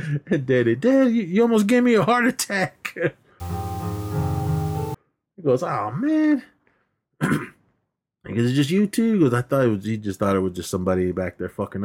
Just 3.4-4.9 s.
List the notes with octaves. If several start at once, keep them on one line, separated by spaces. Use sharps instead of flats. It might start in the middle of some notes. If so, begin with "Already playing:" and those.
Already playing: F2
G#2 F3 G4
G#2 F3
F2 C3 D#3 G#4
F2 C3 D#3
B2 A4